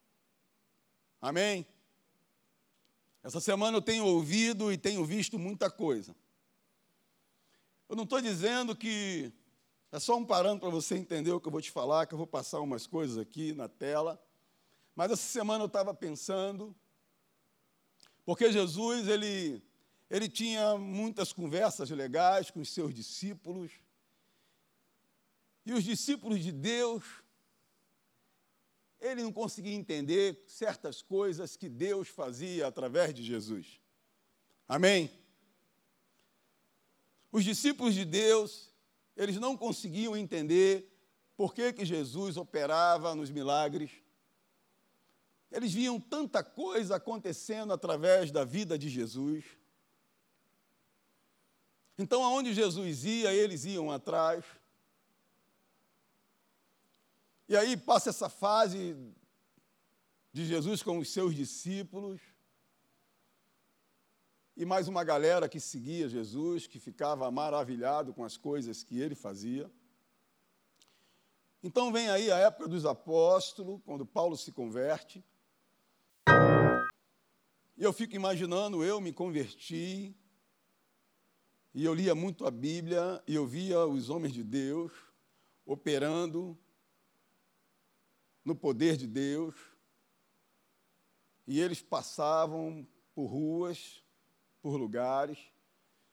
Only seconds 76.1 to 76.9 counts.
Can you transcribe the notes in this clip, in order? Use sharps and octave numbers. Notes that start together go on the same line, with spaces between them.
B1 A#2 D3 D#3 D#6 G6 A#6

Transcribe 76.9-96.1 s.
E eu fico imaginando, eu me converti, e eu lia muito a Bíblia, e eu via os homens de Deus operando no poder de Deus, e eles passavam por ruas, por lugares,